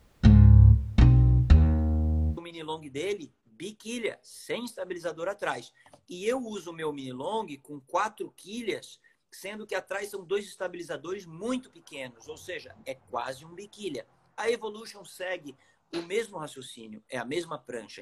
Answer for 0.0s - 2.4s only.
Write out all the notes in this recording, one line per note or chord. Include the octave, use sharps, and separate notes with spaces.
C#2 G#2
B1 C4
D#2